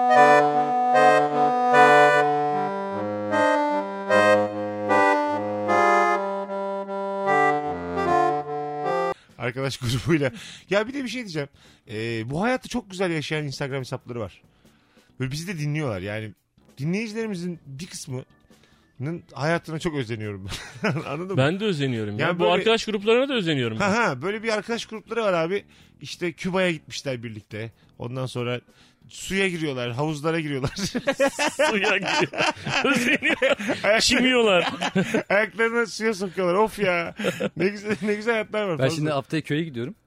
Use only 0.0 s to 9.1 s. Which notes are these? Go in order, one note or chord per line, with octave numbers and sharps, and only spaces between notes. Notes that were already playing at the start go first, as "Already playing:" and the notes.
Already playing: B3
D#5
D3 B4 D5
B3
D3 C5 D#5
B3
D3 B4 D5
D3
G3
G#2
D4 C5 D#5
G3
G#2 C5 D#5
G#2
D4 G4 B4
G#2
G3 F4 G#4
G3
G3
G3
D3 G4
F2
G4
D3 F4
D3
F3 G4